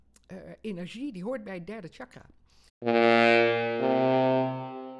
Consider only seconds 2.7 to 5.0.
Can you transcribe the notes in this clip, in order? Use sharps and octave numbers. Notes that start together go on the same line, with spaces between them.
A#2
C3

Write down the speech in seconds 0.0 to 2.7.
eh, energie, die hoort bij het derde chakra.